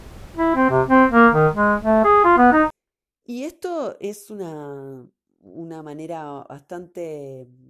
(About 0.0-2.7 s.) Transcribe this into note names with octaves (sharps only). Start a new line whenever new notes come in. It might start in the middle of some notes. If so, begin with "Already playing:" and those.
E4
C4
C3
C4
A#3
D#3
G#3
A3
G#4
F4
B3
D#4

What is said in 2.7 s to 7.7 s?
Y esto es una, manera bastante,